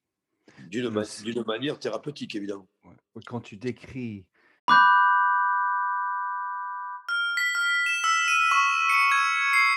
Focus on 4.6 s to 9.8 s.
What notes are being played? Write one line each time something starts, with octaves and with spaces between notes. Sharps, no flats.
B5 D6 F#6 G6
F6
B6
F6
E7
E6
D#7
C#6
C#7
G#6
C7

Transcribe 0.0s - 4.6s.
D'une manière thérapeutique, évidemment. Quand tu décris